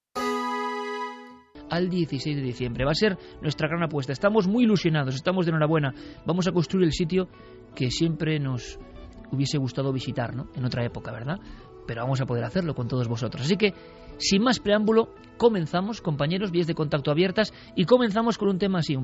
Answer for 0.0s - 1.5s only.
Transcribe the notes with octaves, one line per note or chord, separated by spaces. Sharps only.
B3 G#4 B5